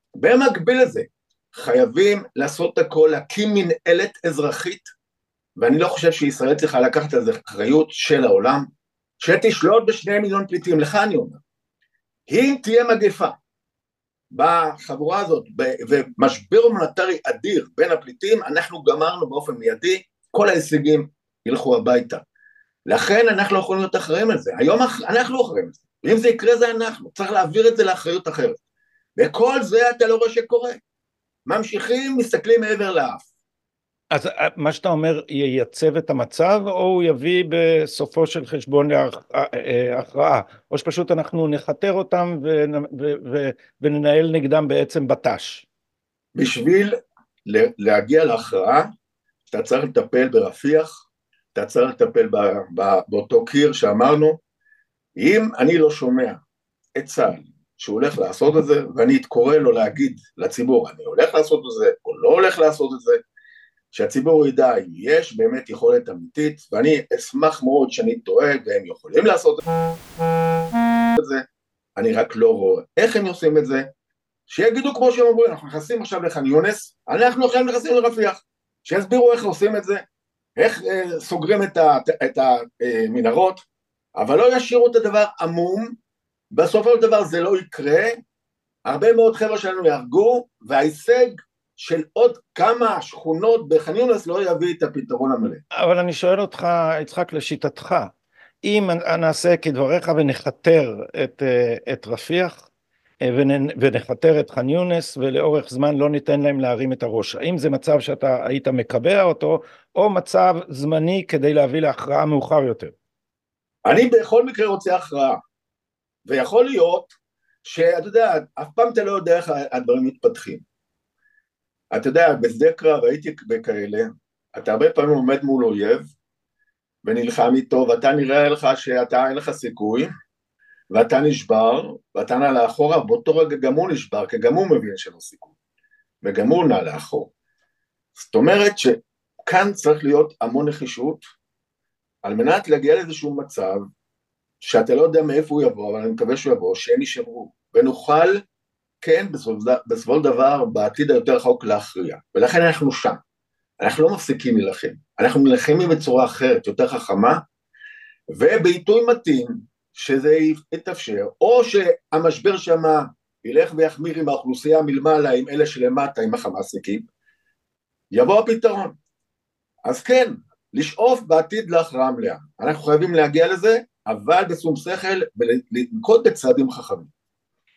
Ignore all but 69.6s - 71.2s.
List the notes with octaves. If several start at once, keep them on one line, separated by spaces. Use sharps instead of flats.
E3
E3
A#3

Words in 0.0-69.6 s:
במקביל לזה, חייבים לעשות הכל, להקים מנהלת אזרחית, ואני לא חושב שישראל צריכה לקחת על זה אחריות של העולם, שתשלוט בשני מיליון פליטים, לך אני אומר. אם תהיה מגפה בחבורה הזאת ומשבר הומניטרי אדיר בין הפליטים, אנחנו גמרנו באופן מיידי, כל ההישגים ילכו הביתה. לכן אנחנו לא יכולים להיות אחראים על זה, היום אנחנו אחראים על זה, ואם זה יקרה זה אנחנו, צריך להעביר את זה לאחריות אחרת. וכל זה אתה לא רואה שקורה. ממשיכים, מסתכלים מעבר לאף. אז אה, מה שאתה אומר ייצב את המצב או הוא יביא בסופו של חשבון להכרעה אה, או שפשוט אנחנו נכתר אותם וננהל נגדם בעצם בט"ש. בשביל להגיע להכרעה אתה צריך לטפל ברפיח, אתה צריך לטפל באותו קיר שאמרנו, אם אני לא שומע את צה"ל שהוא הולך לעשות את זה ואני קורא לו להגיד לציבור אני הולך לעשות את זה או לא הולך לעשות את זה שהציבור ידע אם יש באמת יכולת אמיתית, ואני אשמח מאוד שאני טועה והם יכולים לעשות